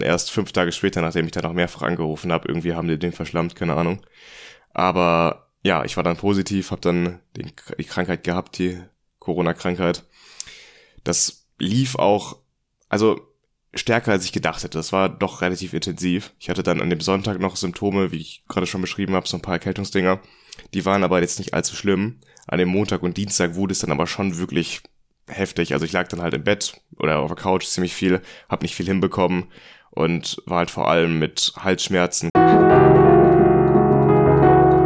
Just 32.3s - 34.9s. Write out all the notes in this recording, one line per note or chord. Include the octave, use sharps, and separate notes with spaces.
E3 F#4
G#3
F#4
C#2 G4
E3 G4
F#4
G#3 F4
G#3
G#3 F#4
C#3
G#3 F#4
C#3
E3 G#4
C#2
E3 F#4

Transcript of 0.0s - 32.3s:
erst fünf Tage später, nachdem ich dann noch mehrfach angerufen habe. Irgendwie haben die den verschlammt, keine Ahnung. Aber ja, ich war dann positiv, habe dann den, die Krankheit gehabt, die Corona-Krankheit. Das lief auch, also stärker als ich gedacht hätte. Das war doch relativ intensiv. Ich hatte dann an dem Sonntag noch Symptome, wie ich gerade schon beschrieben habe, so ein paar Erkältungsdinger. Die waren aber jetzt nicht allzu schlimm. An dem Montag und Dienstag wurde es dann aber schon wirklich heftig. Also ich lag dann halt im Bett oder auf der Couch ziemlich viel, hab nicht viel hinbekommen und war halt vor allem mit Halsschmerzen,